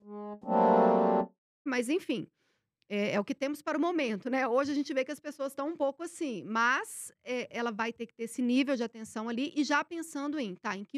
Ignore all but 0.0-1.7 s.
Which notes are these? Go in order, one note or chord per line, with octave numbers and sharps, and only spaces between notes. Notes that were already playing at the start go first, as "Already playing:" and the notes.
G#3
F#3 G3 A3 A#3 C4 D4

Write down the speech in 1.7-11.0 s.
Mas enfim é, é, o que temos para o momento, né? Hoje a gente vê que as pessoas estão um pouco assim, mas é, ela vai ter que ter esse nível de atenção ali e já pensando em, tá, em que